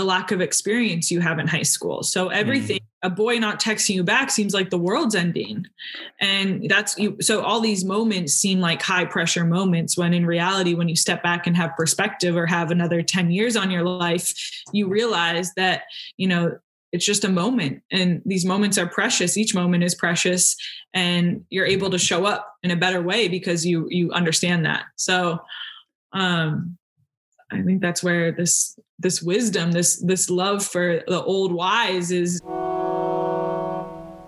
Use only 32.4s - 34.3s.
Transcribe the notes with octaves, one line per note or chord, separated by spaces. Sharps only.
E3 F#3